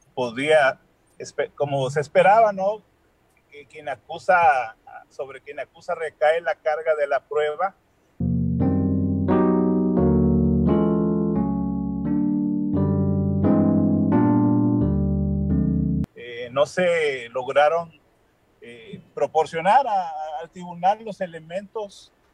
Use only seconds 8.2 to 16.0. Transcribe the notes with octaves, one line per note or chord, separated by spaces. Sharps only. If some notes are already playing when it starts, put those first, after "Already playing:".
Already playing: E2 C3 F3 A#3
F#2 D#3 G3 C4
F#3 B3 D#4 G4
D#2 D3 F#3 A#3
E3 G#3 C#4 F4 A4
C#2 C#3 F#3 A3 C#4
D#3 G3 A#3 D4
F#2 D3 G3
G2 E3 G#3 C4
A#2 G3 B3 D4 F4
D#2 D3 G3
D2 D3 F3 G#3 C4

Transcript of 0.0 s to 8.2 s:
podría, como se esperaba, ¿no? Quien acusa, sobre quien acusa recae la carga de la prueba.